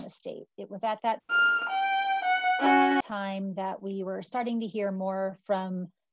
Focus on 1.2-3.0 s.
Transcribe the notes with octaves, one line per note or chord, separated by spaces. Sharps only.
F6
G5
F#5
C#4 F#4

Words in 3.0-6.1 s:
time that we were starting to hear more from